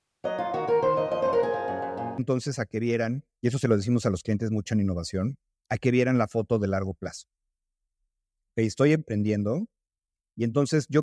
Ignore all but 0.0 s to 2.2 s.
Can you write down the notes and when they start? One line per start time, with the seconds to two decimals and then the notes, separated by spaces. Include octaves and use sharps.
0.24 F#3 D#5
0.38 F2 F4
0.54 D#3 F#4
0.67 D#3 A#4
0.82 D#3 C5
0.96 F2 D#5
1.11 F3 D#5
1.22 C5
1.25 F#2
1.33 A#4
1.40 F#2 G#4
1.54 F3
1.68 F#2
1.82 F#2
1.97 A#2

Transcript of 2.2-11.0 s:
entonces a que vieran, y eso se lo decimos a los clientes mucho en innovación, a que vieran la foto de largo plazo. Estoy emprendiendo y entonces yo